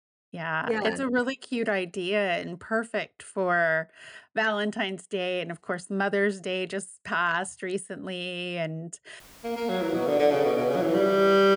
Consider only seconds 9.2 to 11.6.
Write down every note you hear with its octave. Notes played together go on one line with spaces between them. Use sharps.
A#3
A#3
F#3
E3
B2
D3
D3
C#3
B2
B2
C#3
F#3
E3
G3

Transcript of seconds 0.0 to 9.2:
yeah, yeah, it's a really cute idea and perfect for Valentine's Day, and of course Mother's Day just passed recently, and